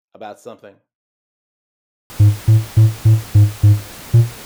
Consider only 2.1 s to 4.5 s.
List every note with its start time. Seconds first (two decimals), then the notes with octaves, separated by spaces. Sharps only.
2.20 G#2
2.48 A2
2.77 A2
3.05 A2
3.35 G#2
3.63 G#2
4.14 A#2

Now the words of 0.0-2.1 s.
about something